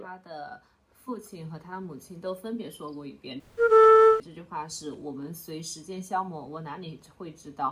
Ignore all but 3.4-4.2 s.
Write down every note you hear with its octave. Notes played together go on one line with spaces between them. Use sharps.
A#4
A4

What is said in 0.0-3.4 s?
他的父亲和他的母亲都分别说过一遍。